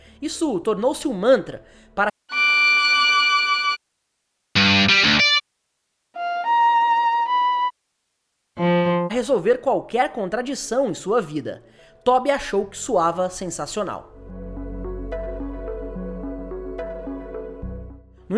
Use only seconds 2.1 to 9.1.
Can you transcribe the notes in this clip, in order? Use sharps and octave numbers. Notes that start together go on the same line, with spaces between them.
D6 F#6
G2
G3
D2
D5
F5
A#5
B5
F3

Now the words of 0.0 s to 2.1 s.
Isso tornou-se um mantra para